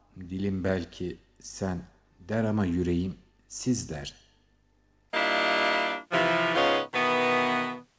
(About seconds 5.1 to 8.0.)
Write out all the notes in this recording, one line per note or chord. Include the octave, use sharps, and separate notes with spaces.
G3 A#3 D4 E4 F4 D#5
C3 E3 F3
G#2 C#3 B3 C#4 D#4 F4
B2 D#3 E3 B3